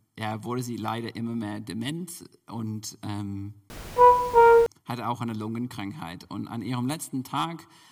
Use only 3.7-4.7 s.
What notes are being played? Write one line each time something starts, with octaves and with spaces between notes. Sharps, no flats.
B4
A#4